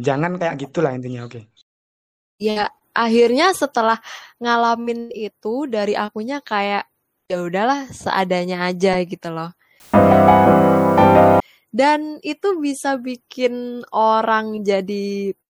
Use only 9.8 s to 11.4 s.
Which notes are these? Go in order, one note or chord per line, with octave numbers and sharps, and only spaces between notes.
G2 E3 G3 C4 D#5 F5
E5 F#5
F#5 G#5
G2 E3 G3 C4
G2 E3 G3 C4 G5 A5
D#5 F5